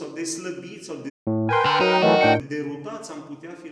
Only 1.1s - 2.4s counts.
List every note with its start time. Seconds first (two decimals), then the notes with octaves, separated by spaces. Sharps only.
1.27 A2
1.49 A#4 B4 G5 G#5 C6
1.65 D3
1.81 F#3 D#4
2.02 D#3 E3 A3 F#4
2.21 A2 D4 G5 C#7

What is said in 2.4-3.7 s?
derutați am putea fi